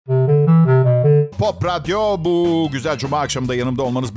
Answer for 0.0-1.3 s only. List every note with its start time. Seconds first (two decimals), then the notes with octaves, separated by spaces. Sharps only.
0.08 C3
0.27 D3
0.47 E3
0.65 C3
0.84 B2
1.03 D3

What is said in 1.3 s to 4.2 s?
Pop Radyo. Bu güzel cuma akşamında yanımda olmanız